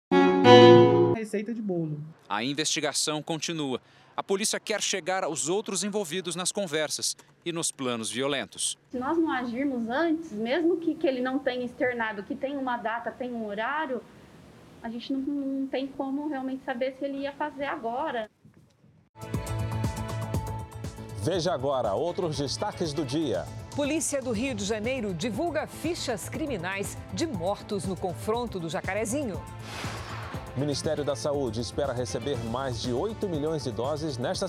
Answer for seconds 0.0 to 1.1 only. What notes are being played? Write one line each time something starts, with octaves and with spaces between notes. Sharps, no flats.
F#3 C#4
C#4
A#2 B3
F3
C#3
F3